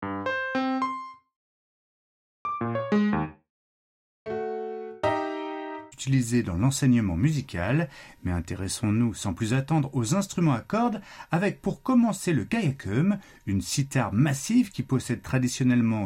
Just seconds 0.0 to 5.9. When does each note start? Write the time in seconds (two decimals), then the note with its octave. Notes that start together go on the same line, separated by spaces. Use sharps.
0.02 G2
0.26 C5
0.55 C4
0.82 C6
2.45 D6
2.61 A#2
2.75 C#5
2.92 G#3
3.13 D#2
4.26 A3 F#4
5.03 D#4 G4 D#5 E5 G5 A#5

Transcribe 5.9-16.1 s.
utilisée dans l'enseignement musical. Mais intéressons-nous sans plus attendre aux instruments à cordes avec pour commencer le kayakum, une sitar massive qui possède traditionnellement